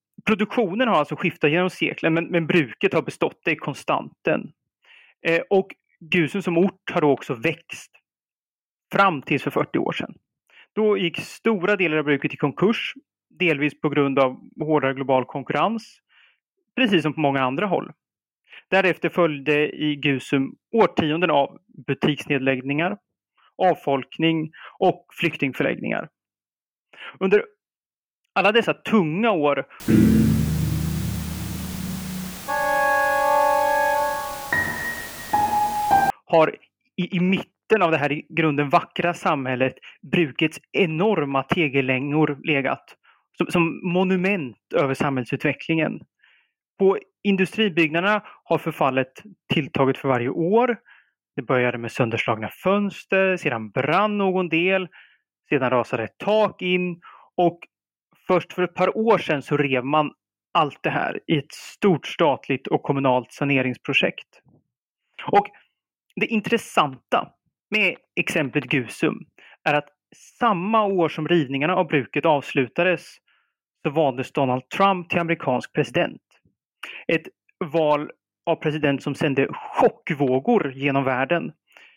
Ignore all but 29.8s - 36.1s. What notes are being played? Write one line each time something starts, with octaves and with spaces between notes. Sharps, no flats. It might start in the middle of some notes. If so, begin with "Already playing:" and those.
D#2 A2 C3 D#3 E3 F#3
D4 C#5 G#5
A#6
G#5
G5